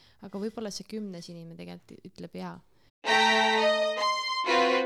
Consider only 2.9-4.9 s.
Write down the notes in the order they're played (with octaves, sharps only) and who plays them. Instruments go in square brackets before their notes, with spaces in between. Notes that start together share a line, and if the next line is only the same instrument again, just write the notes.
[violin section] A3 A4 G5 A#5 B6
D#5
C6
C4 F4 F#4 B4